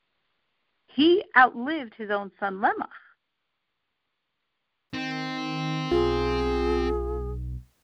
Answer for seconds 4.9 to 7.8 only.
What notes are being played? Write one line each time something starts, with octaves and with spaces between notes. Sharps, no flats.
D#3 C4
B1 F4 G#4